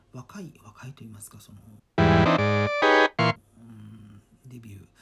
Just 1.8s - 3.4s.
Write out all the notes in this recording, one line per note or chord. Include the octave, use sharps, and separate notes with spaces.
E2 G#2 E3 G3
E3 C4 D4 D#4
G#2 D5
D5
D#4 G4 G#4 B4 C#5
A#2 E3 F5 C6 C#6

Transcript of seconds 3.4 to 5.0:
うん、デビュー